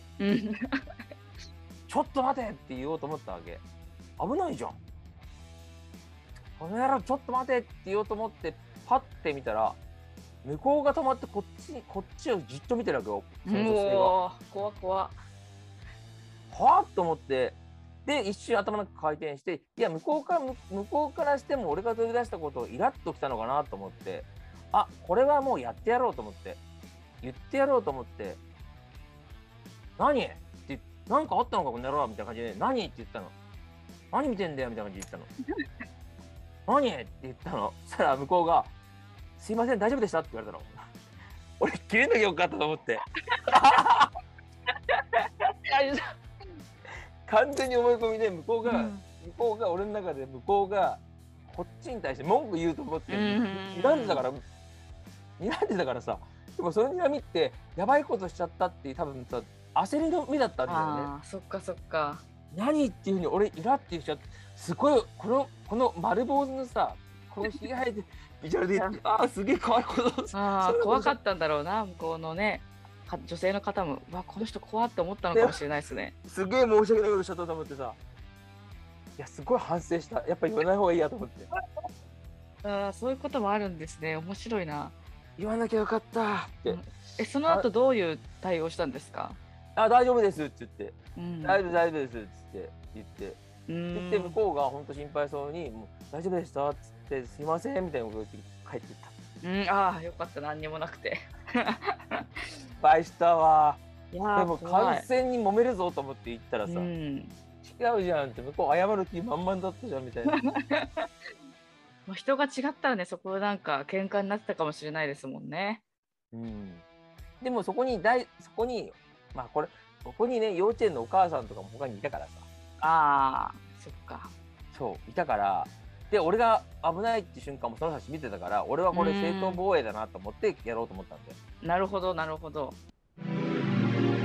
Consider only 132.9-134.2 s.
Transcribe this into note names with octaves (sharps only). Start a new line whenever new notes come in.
C#3 E3 G3 B3 E4
A#2 G3 A#3 C#4 F4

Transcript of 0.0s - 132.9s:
うん。ちょっと待てって言おうと思ったわけ。危ないじゃん。この野郎ちょっと待てって言おうと思ってパッて見たら向こうが止まってこっちこっちをじっと見てるわけよ。その女性が。怖怖はあと思ってで一瞬頭の中回転していや向こうから向向こうからしても俺が取り出したことをイラッときたのかなと思ってあこれはもうやってやろうと思って言ってやろうと思って何？って何かあったのかこの野郎みたいな感じで何？って言ったの。何見てんだよみたいな感じで言ったの何？って言ったの。そしたら向こうがすいません大丈夫でした？って言われたの。俺切れなきゃよかったと思って。完全に思い込みで向こうが、うん。向こうが俺の中で向こうがこっちに対して文句言うと思ってうん睨んでたから睨んでたからさ。でもその睨みってやばいことしちゃったっていう多分さ焦りの目だったんだよね。ああそっかそっか何っていうふうに俺イラっていう人すごいこのこの丸坊主のさこのひげ生えてビジュアルでああすげえ可愛いこと。怖かったんだろうな。向こうのねか女性の方もうわこの人怖って思ったのかもしれないですね。すげえ申し訳ないことしちゃったと思ってさ。いやすごい反省した。やっぱ言わない方がいいやと思って。ああそういうこともあるんですね。面白いな。言わなきゃよかったって、うん。えその後どういう対応したんですか？あ大丈夫ですって言って。うん。大丈夫大丈夫ですっつって言って。う言って向んこうが本当心配そうにもう大丈夫でしたっつってすいませんみたいなこと言って帰ってった。うん。ああよかった。何にもなくて。失敗したわ。でも完全に揉めるぞと思って言ったらさ、うん。違うじゃんって向こう謝る気満々だったじゃんみたいな。もう人が違ったらねそこなんか喧嘩になってたかもしれないですもんね。うん。でもそこに大そこにまあこれここにね幼稚園のお母さんとかも他にいたからさ。ああそっか。そういたからで俺が危ないって瞬間もその人見てたから俺はこれうん正当防衛だなと思ってやろうと思ったんだよ、なるほどなるほど。